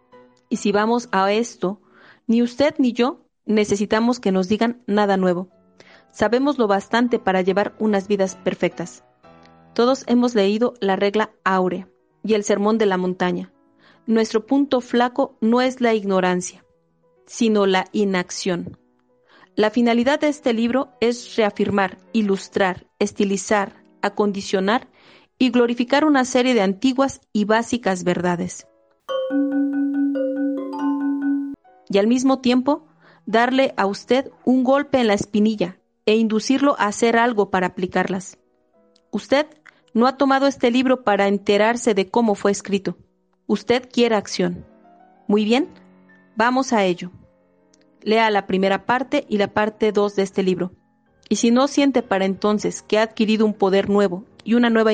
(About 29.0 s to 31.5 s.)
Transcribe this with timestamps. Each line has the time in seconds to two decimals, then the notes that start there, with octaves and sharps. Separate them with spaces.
29.09 C5 C#6
29.30 C#4
29.52 C#4
29.73 C#4
29.94 C#4
30.15 C5
30.36 C#4
30.57 F#4
30.73 A5
30.79 C#4 C6
31.00 C#4
31.22 C#4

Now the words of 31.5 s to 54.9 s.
Y al mismo tiempo, darle a usted un golpe en la espinilla e inducirlo a hacer algo para aplicarlas. Usted no ha tomado este libro para enterarse de cómo fue escrito. Usted quiere acción. Muy bien, vamos a ello lea la primera parte y la parte 2 de este libro. Y si no siente para entonces que ha adquirido un poder nuevo y una nueva